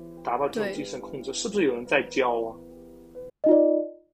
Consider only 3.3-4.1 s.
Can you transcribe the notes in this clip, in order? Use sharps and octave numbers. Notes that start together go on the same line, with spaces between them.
D#4 F4 D5 D#5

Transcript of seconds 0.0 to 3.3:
达到这种精神控制，是不是有人在教啊？